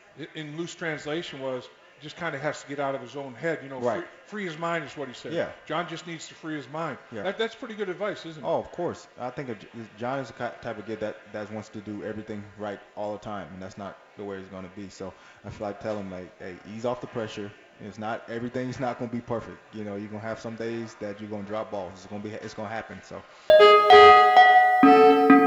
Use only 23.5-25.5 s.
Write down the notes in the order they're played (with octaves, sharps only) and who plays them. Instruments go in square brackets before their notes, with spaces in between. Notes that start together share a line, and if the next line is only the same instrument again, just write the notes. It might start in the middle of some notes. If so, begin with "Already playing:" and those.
Already playing: [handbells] D#5
[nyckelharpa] G#4
[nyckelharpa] G#4 [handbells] F#5
[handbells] F#5
[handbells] C#4 [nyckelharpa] A4
[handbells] C#4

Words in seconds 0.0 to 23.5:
in loose translation, was just kind of has to get out of his own head. You know, right. free, free, his mind is what he said. Yeah. John just needs to free his mind. Yeah. That, that's pretty good advice, isn't it? Oh, of course. I think John is the type of kid that that wants to do everything right all the time, and that's not the way he's going to be. So I feel like tell him like, hey, ease off the pressure. It's not everything's not going to be perfect. You know, you're gonna have some days that you're gonna drop balls. It's gonna be it's gonna happen. So